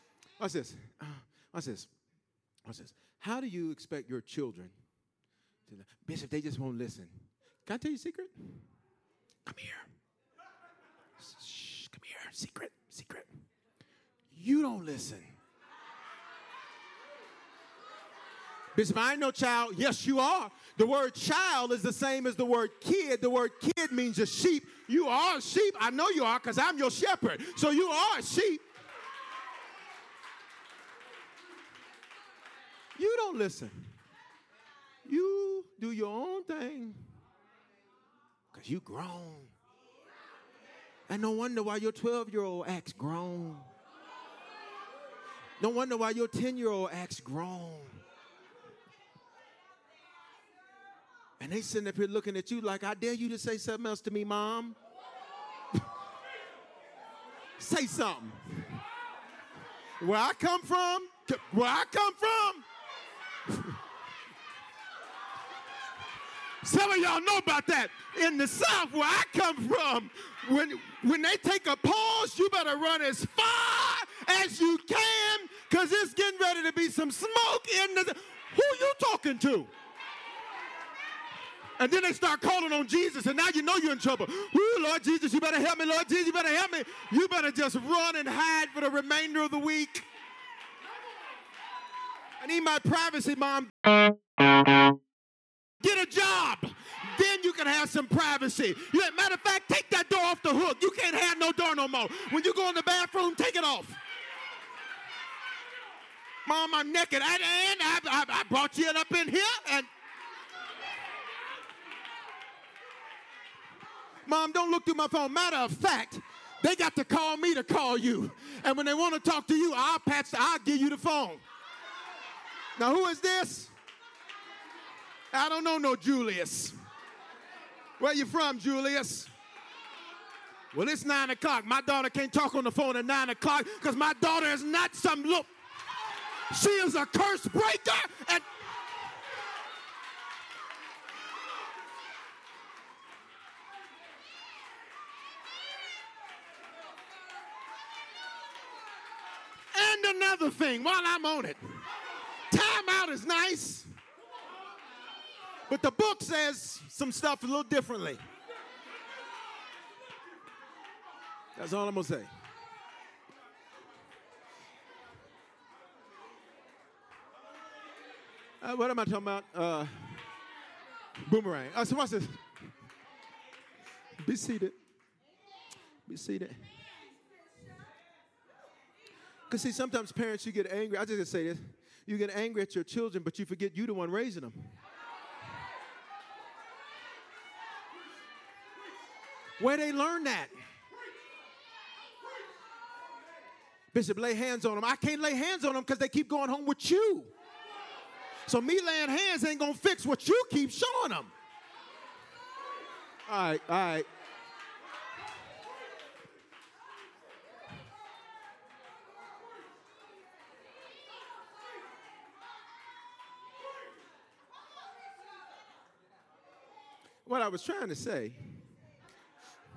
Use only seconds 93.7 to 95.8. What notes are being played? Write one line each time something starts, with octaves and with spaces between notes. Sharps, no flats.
G#3
C#3
C#3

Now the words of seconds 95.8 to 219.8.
Get a job. Then you can have some privacy. Matter of fact, take that door off the hook. You can't have no door no more. When you go in the bathroom, take it off. Mom, I'm naked. And, and I, I, I brought you up in here and Mom, don't look through my phone. Matter of fact, they got to call me to call you. And when they want to talk to you, I'll patch, I'll give you the phone. Now, who is this? I don't know no Julius. Where you from, Julius? Well, it's nine o'clock. My daughter can't talk on the phone at nine o'clock because my daughter is not some look. She is a curse breaker and And another thing, while I'm on it, time out is nice, but the book says some stuff a little differently. That's all I'm gonna say. Uh, what am I talking about? Uh, boomerang. Uh, so watch this. Be seated. Be seated. Because see, sometimes parents, you get angry. I just say this. You get angry at your children, but you forget you're the one raising them. Where they learn that? Bishop, lay hands on them. I can't lay hands on them because they keep going home with you. So me laying hands ain't gonna fix what you keep showing them. All right, all right. What I was trying to say